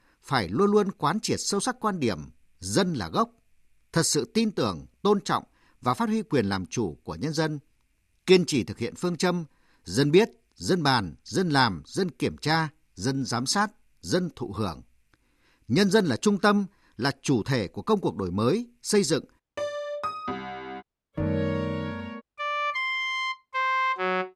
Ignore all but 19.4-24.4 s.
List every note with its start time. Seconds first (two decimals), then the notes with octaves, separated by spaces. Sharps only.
19.57 D5
20.04 D#6
20.28 C2
21.17 F#2 D#3 G3 A3 B3 A#4 C#5 D5
22.38 D5
22.74 C6
23.54 C5
23.98 F#3